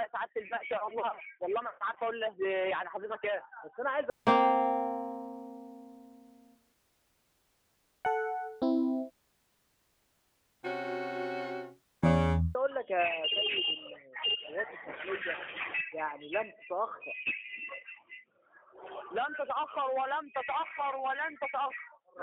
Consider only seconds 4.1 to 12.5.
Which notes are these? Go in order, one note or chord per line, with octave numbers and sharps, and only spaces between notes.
A#3 C4 F5
A4 F#5
C4 E4
C3 C#4 F#4
E2 C#3 D5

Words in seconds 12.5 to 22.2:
أقول لك يا سيد إن الداخليه يعني لم تتأخر. لن تتأخر ولم تتأخر ولن تتأخر.